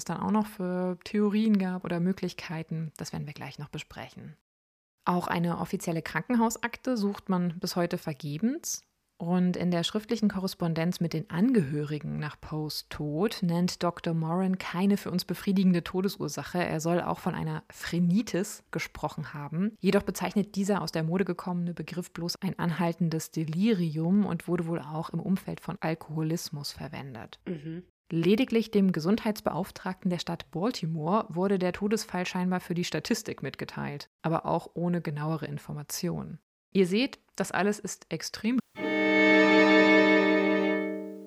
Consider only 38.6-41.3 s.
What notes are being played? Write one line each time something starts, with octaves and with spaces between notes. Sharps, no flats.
G3 D#4 A4